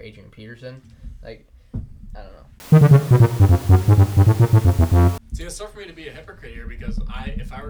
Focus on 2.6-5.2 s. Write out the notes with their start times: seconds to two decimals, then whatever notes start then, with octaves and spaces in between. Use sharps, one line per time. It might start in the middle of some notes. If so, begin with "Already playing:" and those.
2.72 D#3
2.81 D3
2.91 C#3
3.11 B2
3.20 A#2
3.40 G2
3.49 F2
3.69 F#2
3.88 G#2
3.98 G2
4.17 G2
4.27 A2
4.40 A#2
4.53 A2
4.65 F2
4.79 E2
4.92 F2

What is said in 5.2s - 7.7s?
See, it's tough for me to be a hypocrite here because I, if I were